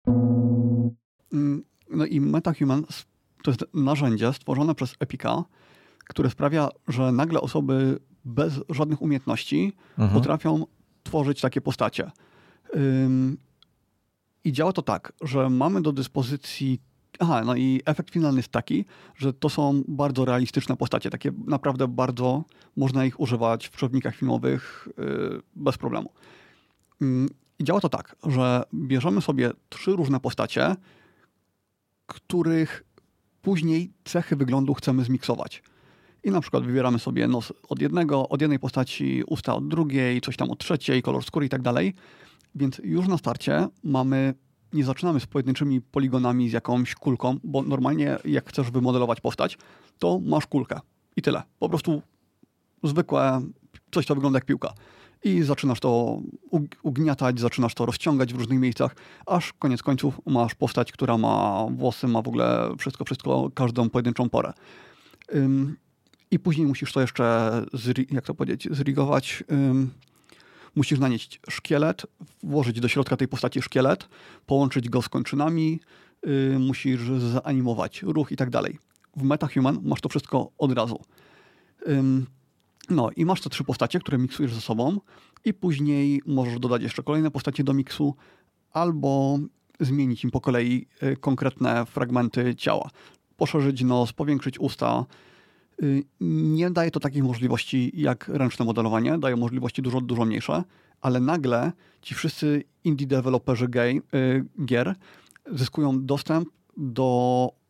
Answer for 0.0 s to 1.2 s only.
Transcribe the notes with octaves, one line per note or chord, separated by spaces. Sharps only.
A#2 B3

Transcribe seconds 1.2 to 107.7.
Okay. No i MetaHuman to jest narzędzie stworzone przez Epika, które sprawia, że nagle osoby bez żadnych umiejętności mhm. potrafią tworzyć takie postacie. Ym, I działa to tak, że mamy do dyspozycji Aha, no i efekt finalny jest taki, że to są bardzo realistyczne postacie, takie naprawdę bardzo można ich używać w przewodnikach filmowych yy, bez problemu. I działa to tak, że bierzemy sobie trzy różne postacie, których później cechy wyglądu chcemy zmiksować. I na przykład wybieramy sobie nos od jednego, od jednej postaci, usta od drugiej, coś tam od trzeciej, kolor skóry i tak dalej. Więc już na starcie mamy nie zaczynamy z pojedynczymi poligonami z jakąś kulką, bo normalnie jak chcesz wymodelować postać, to masz kulkę i tyle. Po prostu zwykłe coś, co wygląda jak piłka. I zaczynasz to ugniatać, zaczynasz to rozciągać w różnych miejscach, aż koniec końców masz postać, która ma włosy, ma w ogóle wszystko, wszystko, każdą pojedynczą porę. I później musisz to jeszcze, jak to powiedzieć, zrigować, musisz nanieść szkielet, włożyć do środka tej postaci szkielet, połączyć go z kończynami, yy, musisz zaanimować ruch i tak dalej. W MetaHuman masz to wszystko od razu. No i masz te trzy postacie, które miksujesz ze sobą i później możesz dodać jeszcze kolejne postacie do miksu albo zmienić im po kolei yy, konkretne fragmenty ciała. Poszerzyć nos, powiększyć usta, Y, nie daje to takich możliwości jak ręczne modelowanie, daje możliwości dużo, dużo mniejsze, ale nagle ci wszyscy indie deweloperzy y, gier zyskują dostęp do